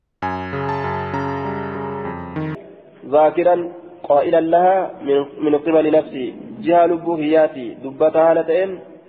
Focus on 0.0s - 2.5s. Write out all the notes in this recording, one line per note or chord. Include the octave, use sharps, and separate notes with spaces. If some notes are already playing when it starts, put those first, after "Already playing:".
F#2 G#5
C#3
A5
F#2
C#3 A#5
G3
C#3
F2
D#3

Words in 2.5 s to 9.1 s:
ذاكرا قائلا لها من, قبل نفسي جهة لبوهياتي دبتها لتئن